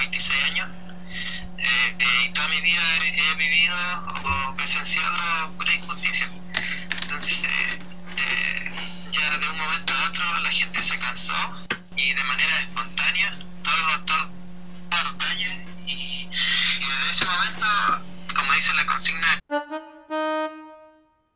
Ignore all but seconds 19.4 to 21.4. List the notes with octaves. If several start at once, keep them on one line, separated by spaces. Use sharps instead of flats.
D4
D#4
D#4